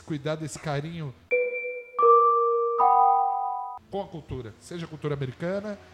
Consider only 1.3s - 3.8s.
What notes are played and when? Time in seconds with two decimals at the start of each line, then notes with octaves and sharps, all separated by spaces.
1.31 B4 D7
1.99 A#4 D6
2.79 F#5 G5 B5 D#6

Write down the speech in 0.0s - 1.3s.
cuidar desse carinho